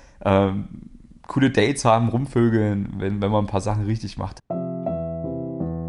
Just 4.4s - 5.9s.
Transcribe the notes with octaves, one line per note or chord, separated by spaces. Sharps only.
C3 F3 E5
E2 E5
C3 E3
E2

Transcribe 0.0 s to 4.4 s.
Ähm, coole Dates haben, rumvögeln, wenn, wenn man ein paar Sachen richtig macht.